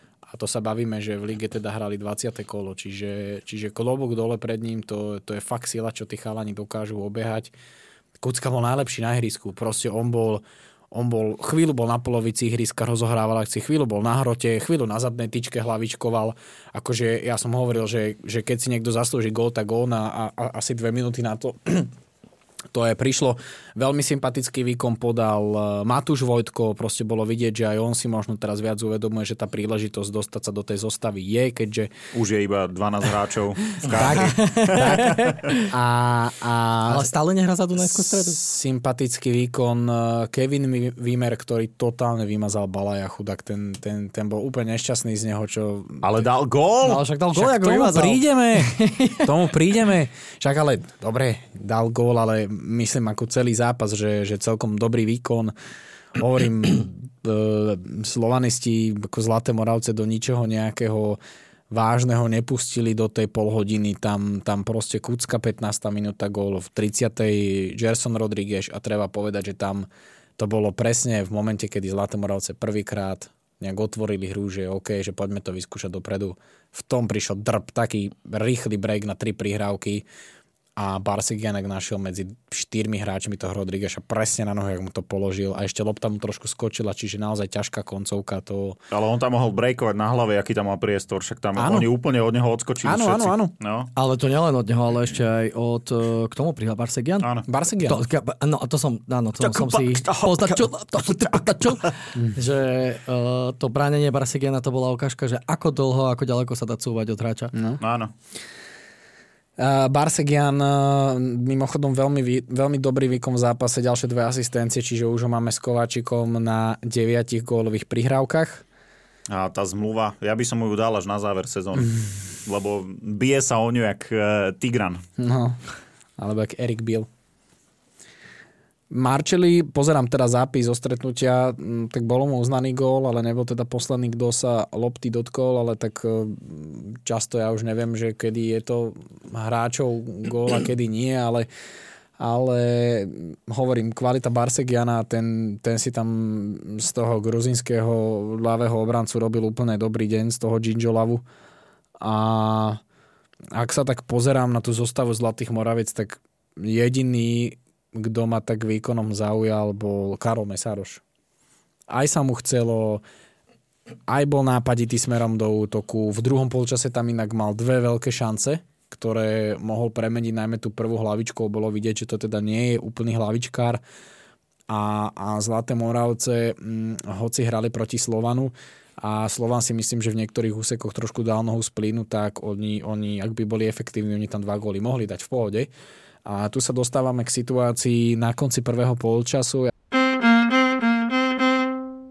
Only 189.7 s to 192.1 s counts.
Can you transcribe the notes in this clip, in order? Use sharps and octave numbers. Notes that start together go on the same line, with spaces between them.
C4
A#3
C4
A#3
C4
C4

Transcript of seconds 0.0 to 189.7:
a to sa bavíme, že v lige teda hrali 20. kolo, čiže, čiže klobok dole pred ním, to, to je fakt sila, čo tí chalani dokážu obehať. Kucka bol najlepší na ihrisku, proste on bol, on bol, chvíľu bol na polovici ihriska, rozohrával akcie, chvíľu bol na hrote, chvíľu na zadnej tyčke hlavičkoval. Akože ja som hovoril, že, že keď si niekto zaslúži gól, tak gól na a, a, asi dve minúty na to to je prišlo. Veľmi sympatický výkon podal e, Matúš Vojtko, proste bolo vidieť, že aj on si možno teraz viac uvedomuje, že tá príležitosť dostať sa do tej zostavy je, keďže... Už je iba 12 hráčov v tak, tak. A, a... Ale stále nehrá za Dunajskú stredu. Sympatický výkon e, Kevin Wimmer, ktorý totálne vymazal Balaja chudák, ten, ten, ten bol úplne nešťastný z neho, čo... Ale dal gól! No, však dal gól, však tomu vymazal. prídeme, tomu prídeme. Však ale, dobre, dal gól, ale myslím ako celý zápas, že, že celkom dobrý výkon. Hovorím, slovanisti ako Zlaté Moravce do ničoho nejakého vážneho nepustili do tej polhodiny, tam, tam proste Kucka 15. minúta gól, v 30. Gerson Rodriguez a treba povedať, že tam to bolo presne v momente, kedy Zlaté Moravce prvýkrát nejak otvorili hru, že OK, že poďme to vyskúšať dopredu. V tom prišiel drb, taký rýchly break na tri prihrávky a Barsegianek našiel medzi štyrmi hráčmi toho Rodrígueša presne na nohu, jak mu to položil a ešte lopta mu trošku skočila, čiže naozaj ťažká koncovka. To... Ale on tam mohol breakovať na hlave, aký tam mal priestor, však tam áno. oni úplne od neho odskočili áno, všetci. Áno, áno, no. Ale to nielen od neho, ale ešte aj od, e, k tomu prihľad Barsegian. Áno. Barsegian. To, no, to som, áno, to som si poznačil, že uh, to bránenie Barsegiana to bola ukážka, že ako dlho, ako ďaleko sa dá cúvať od hráča. No. Áno. Barsegian mimochodom veľmi, veľmi dobrý výkon v zápase, ďalšie dve asistencie, čiže už ho máme s Kováčikom na deviatich gólových prihrávkach. A tá zmluva, ja by som ju dal až na záver sezóny, mm. lebo bije sa o ňu jak uh, Tigran. No, alebo jak Erik Bill. Marčeli, pozerám teda zápis zo stretnutia, mm, tak bolo mu uznaný gól, ale nebol teda posledný, kto sa lopty dotkol, ale tak e, často ja už neviem, že kedy je to hráčov gól a kedy nie, ale ale hovorím, kvalita Barsegiana, ten, ten si tam z toho gruzinského ľavého obrancu robil úplne dobrý deň z toho Ginjolavu a ak sa tak pozerám na tú zostavu Zlatých Moravec, tak jediný kto ma tak výkonom zaujal, bol Karol Mesároš. Aj sa mu chcelo, aj bol nápaditý smerom do útoku. V druhom polčase tam inak mal dve veľké šance, ktoré mohol premeniť najmä tú prvú hlavičku. Bolo vidieť, že to teda nie je úplný hlavičkár. A, a Zlaté Moravce, hm, hoci hrali proti Slovanu, a Slovan si myslím, že v niektorých úsekoch trošku dal nohu z tak oni, oni, ak by boli efektívni, oni tam dva góly mohli dať v pohode. A tu sa dostávame k situácii na konci prvého polčasu.